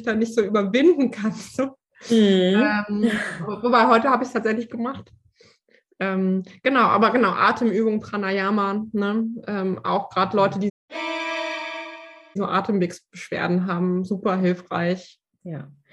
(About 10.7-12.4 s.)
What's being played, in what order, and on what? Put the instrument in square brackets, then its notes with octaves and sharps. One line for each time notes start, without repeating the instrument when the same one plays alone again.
[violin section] D#4 E4 D#5 D6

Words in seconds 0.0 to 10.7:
da nicht so überwinden kann. So. Mhm. Ähm, wobei heute habe ich es tatsächlich gemacht. Ähm, genau, aber genau, Atemübung, Pranayama, ne? ähm, auch gerade Leute, die